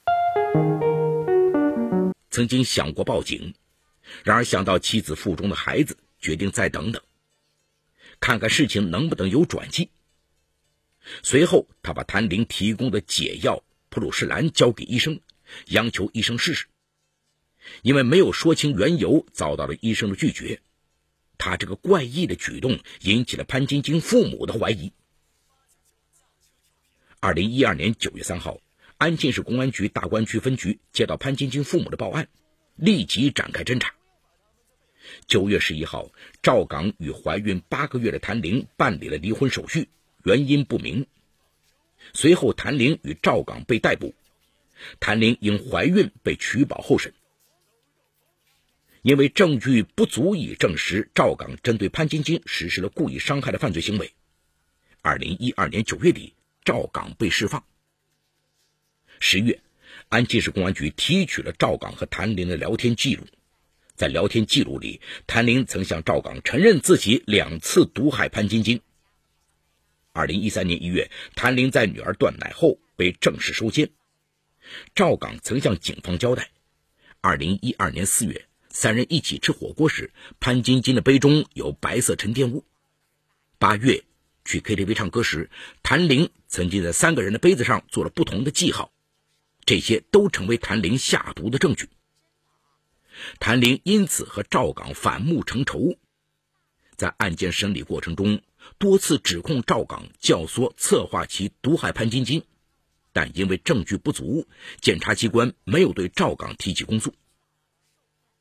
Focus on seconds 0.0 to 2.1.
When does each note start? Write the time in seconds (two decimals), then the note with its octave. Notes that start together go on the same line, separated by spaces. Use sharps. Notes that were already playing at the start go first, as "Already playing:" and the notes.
0.07 F5
0.36 G#4
0.55 D#3
0.81 A#4
1.28 F#4
1.54 D4
1.76 A#3
1.92 F#3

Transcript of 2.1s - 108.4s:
曾经想过报警，然而想到妻子腹中的孩子，决定再等等，看看事情能不能有转机。随后，他把谭玲提供的解药普鲁士蓝交给医生，央求医生试试。因为没有说清缘由，遭到了医生的拒绝。他这个怪异的举动引起了潘晶晶父母的怀疑。二零一二年九月三号，安庆市公安局大观区分局接到潘晶晶父母的报案，立即展开侦查。九月十一号，赵岗与怀孕八个月的谭玲办理了离婚手续，原因不明。随后，谭玲与赵岗被逮捕，谭玲因怀孕被取保候审。因为证据不足以证实赵岗针对潘晶晶实施了故意伤害的犯罪行为，二零一二年九月底，赵岗被释放。十月，安庆市公安局提取了赵岗和谭玲的聊天记录。在聊天记录里，谭玲曾向赵岗承认自己两次毒害潘晶晶。二零一三年一月，谭玲在女儿断奶后被正式收监。赵岗曾向警方交代，二零一二年四月，三人一起吃火锅时，潘晶晶的杯中有白色沉淀物。八月 去 KTV 唱歌时，谭玲曾经在三个人的杯子上做了不同的记号，这些都成为谭玲下毒的证据。谭玲因此和赵岗反目成仇，在案件审理过程中多次指控赵岗教唆策划其毒害潘晶晶，但因为证据不足，检察机关没有对赵岗提起公诉。